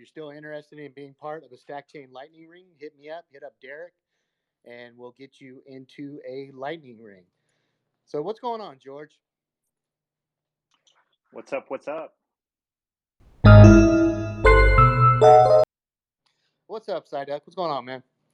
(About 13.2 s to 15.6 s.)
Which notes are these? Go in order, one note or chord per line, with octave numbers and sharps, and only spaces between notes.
G1 G#2 G#3 D#5 D#6 F6
E4
G1 A4 C5 C6 F#6 C7
B2 E6
A4 D#5 F#5
C5 D#5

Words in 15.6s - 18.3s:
What's up, Psyduck? What's going on, man?